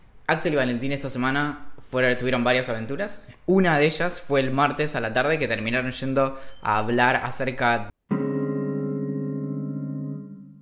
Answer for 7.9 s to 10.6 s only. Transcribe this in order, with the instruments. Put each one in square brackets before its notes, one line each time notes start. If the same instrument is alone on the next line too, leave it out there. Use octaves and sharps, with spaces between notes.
[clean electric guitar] D3 G3 G#3 C4 C#4